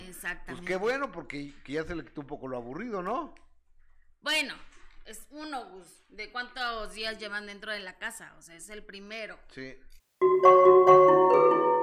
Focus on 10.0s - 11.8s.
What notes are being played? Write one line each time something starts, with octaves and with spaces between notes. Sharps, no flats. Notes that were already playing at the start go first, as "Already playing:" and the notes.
F#4
C#5 F#5 C#6
F#4
C#5 F#5 C#6
E4
G#4 B4
E4